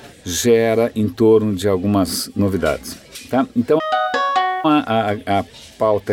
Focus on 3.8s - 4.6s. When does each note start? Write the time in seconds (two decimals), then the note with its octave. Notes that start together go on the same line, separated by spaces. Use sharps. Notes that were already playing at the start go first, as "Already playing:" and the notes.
Already playing: D#5
3.92 F#5
4.14 C#5
4.36 F#4